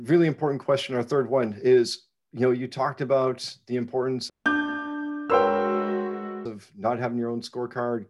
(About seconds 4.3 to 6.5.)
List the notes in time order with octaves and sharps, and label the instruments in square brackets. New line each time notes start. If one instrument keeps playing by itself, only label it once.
[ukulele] D4 [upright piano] G6
[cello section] G#3 F#4 [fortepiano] A#4 B4 C#5 [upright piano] G5 C6 E6